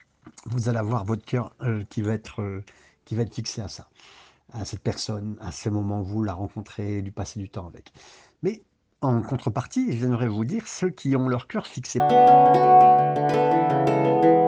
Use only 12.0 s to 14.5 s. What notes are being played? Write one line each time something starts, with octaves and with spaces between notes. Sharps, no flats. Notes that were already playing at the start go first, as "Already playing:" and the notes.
Already playing: D3 D4 F#4
A3 B3
D3 C#4
D3
F#4
A3
A3
D3
D3
B3 A4 B4
E3
C#3
G#3 A4
B3
E3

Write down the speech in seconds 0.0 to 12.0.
vous allez avoir votre cœur euh, qui va être, euh, qui va être fixé à ça, à cette personne, à ce moment où vous la rencontrez, du passer du temps avec. Mais en contrepartie, j'aimerais vous dire ceux qui ont leur cœur fixé.